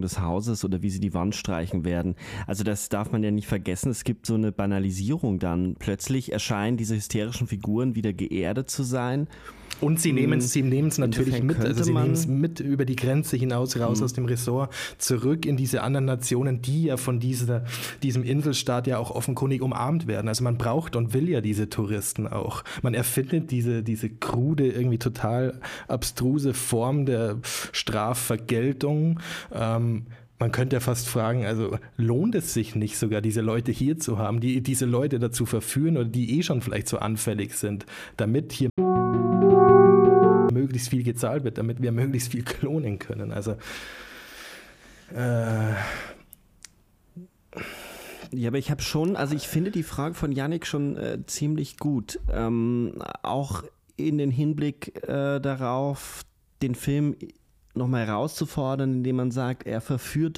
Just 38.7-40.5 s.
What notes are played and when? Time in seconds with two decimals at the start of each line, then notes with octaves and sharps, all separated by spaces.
38.78 F#3 F#4
38.96 A#2
39.13 A#2 F4
39.32 F#3
39.42 G4
39.50 A#2 F#4
39.68 A#2 G4
39.86 F#3
40.05 A#3 F#4
40.22 F#3 A4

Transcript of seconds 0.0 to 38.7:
des Hauses oder wie sie die Wand streichen werden. Also das darf man ja nicht vergessen. Es gibt so eine Banalisierung dann. Plötzlich erscheinen diese hysterischen Figuren wieder geerdet zu sein und sie nehmen es sie nehmen's natürlich mit, also sie nehmen es mit über die Grenze hinaus, raus mhm. aus dem Ressort, zurück in diese anderen Nationen, die ja von dieser, diesem Inselstaat ja auch offenkundig umarmt werden. Also man braucht und will ja diese Touristen auch. Man erfindet diese, diese krude, irgendwie total abstruse Form der Strafvergeltung. Ähm, man könnte ja fast fragen, also lohnt es sich nicht sogar, diese Leute hier zu haben, die diese Leute dazu verführen oder die eh schon vielleicht so anfällig sind, damit hier